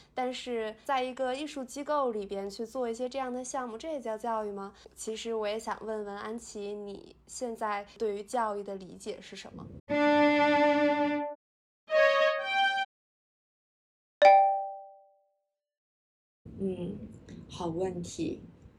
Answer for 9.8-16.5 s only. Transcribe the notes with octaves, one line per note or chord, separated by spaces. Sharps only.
D4
C#5 D#5
G5
D5 G5